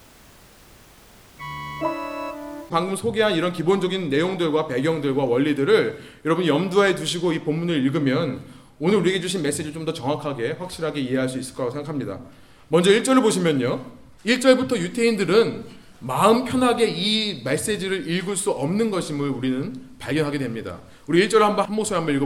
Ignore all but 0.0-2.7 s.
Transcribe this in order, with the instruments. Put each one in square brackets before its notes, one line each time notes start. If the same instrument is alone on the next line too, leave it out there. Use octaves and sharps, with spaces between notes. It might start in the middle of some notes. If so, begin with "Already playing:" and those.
[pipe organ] D2 B5 C#6
[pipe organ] D4 C#5 E6 [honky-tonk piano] E4 D#5 B5
[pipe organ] D4